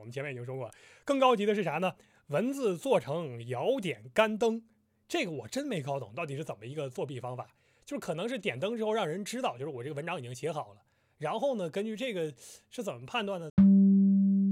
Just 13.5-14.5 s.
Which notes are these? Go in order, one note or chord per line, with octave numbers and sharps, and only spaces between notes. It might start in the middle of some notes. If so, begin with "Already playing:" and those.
G3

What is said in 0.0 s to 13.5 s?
我们前面已经说过，更高级的是啥呢？文字做成摇点干灯，这个我真没搞懂到底是怎么一个作弊方法。就是可能是点灯之后让人知道，就是我这个文章已经写好了。然后呢，根据这个是怎么判断呢？